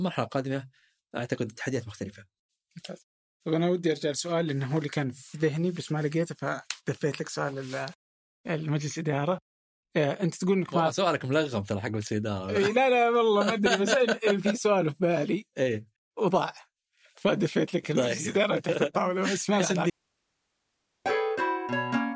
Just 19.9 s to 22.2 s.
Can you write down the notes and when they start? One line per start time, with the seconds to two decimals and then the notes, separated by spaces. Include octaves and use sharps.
21.06 G#4 A4 B4 C#5 G5
21.37 E4 F#4 C5
21.69 B2 C#5
21.92 A#3 C#4